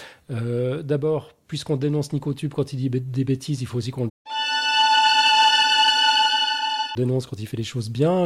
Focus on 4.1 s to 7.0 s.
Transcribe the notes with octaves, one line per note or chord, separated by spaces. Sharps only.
A5 F#6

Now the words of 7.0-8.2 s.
dénonce quand il fait les choses bien.